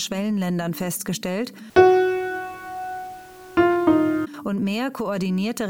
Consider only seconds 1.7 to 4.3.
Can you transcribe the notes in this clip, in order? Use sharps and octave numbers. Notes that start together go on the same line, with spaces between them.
F#4
F4
D#4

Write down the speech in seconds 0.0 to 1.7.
Schwellenländern festgestellt